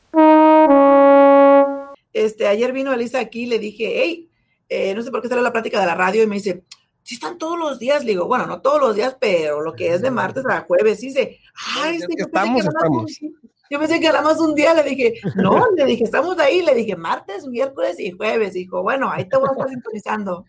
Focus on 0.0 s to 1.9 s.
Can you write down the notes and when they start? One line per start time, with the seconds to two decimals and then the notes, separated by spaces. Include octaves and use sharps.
0.16 D#4
0.68 C#4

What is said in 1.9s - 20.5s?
Este, ayer vino Elisa aquí, le dije, hey, no sé por qué salió la plática de la radio y me dice, si están todos los días, le digo, bueno, no todos los días, pero lo que es de martes a jueves, dice, ay, sí, yo, estamos, pensé que Un, yo pensé que era más un día, le dije, no, le dije, estamos ahí, le dije, martes, miércoles y jueves, dijo, bueno, ahí te voy a estar sintonizando.